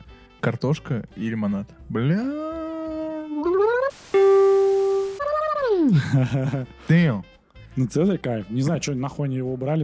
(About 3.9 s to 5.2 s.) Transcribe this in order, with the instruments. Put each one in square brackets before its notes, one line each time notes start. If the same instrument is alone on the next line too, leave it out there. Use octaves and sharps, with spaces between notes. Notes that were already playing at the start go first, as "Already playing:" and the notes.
[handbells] G4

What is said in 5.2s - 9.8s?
Damn. Ну, Цезарь кайф. Не знаю, что нахуй они его убрали.